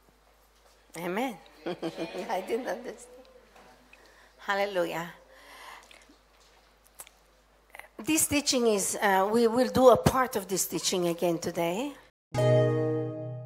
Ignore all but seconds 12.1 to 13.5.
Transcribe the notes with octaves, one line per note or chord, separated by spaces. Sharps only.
B2 D#3 G#4 D#5